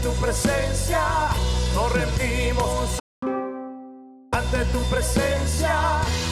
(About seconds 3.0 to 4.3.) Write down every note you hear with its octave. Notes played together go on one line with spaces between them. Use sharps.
C4 G4